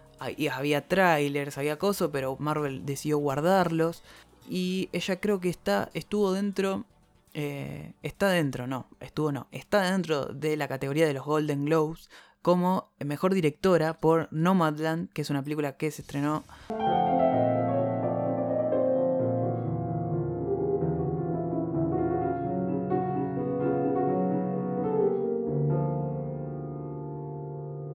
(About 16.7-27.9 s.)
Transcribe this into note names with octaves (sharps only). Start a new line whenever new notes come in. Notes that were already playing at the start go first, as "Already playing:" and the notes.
Already playing: A3 F5
G5
F3
F#5
C4 F5
E5
A#2 D#5
F3
C#5
F3
F3 D5
C4
D5
C4 D#5
D5
C4 C5
F3
A#2
E3 F#4
E2
E2
E2 F4
C#3
G4
E3 G#4
G4
E2
F#4
E2
F4
E3
E4
C#3 E4
E2 E4
F#4
C#3 F4
F#4
C#3 F4
F#3
C#3
C#3 F#4
C#3
B3
C#3 F4
C#3
F#4
F#3
C#3
B3
B3
A4
G#4
A#3 G4
A#3
D2
F3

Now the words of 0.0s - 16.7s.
había trailers, había cosas, pero Marvel decidió guardarlos. Y ella creo que está, estuvo dentro eh, está dentro, no, estuvo no, está dentro de la categoría de los Golden Globes como mejor directora por Nomadland, que es una película que se estrenó